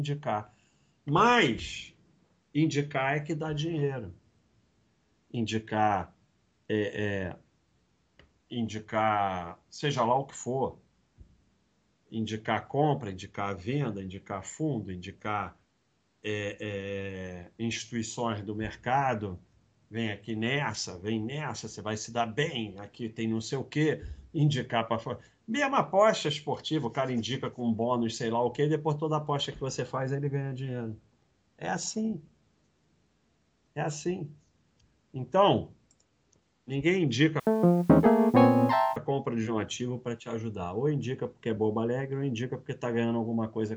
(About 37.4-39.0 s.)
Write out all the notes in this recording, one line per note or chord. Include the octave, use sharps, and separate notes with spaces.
A3
F3
D#2 E3 G#3 C4 C#4 D#4
A3 A#3 G#4 A4
A#2 B3 C4 C#5 G#5
E5 G5 A5 A#5 C6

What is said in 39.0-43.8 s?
a compra de um ativo para te ajudar. Ou indica porque é bobo alegre, ou indica porque está ganhando alguma coisa